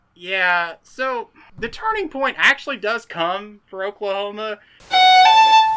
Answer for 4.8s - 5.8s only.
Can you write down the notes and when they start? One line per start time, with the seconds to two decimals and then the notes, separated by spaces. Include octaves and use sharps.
4.92 F#5
5.25 A5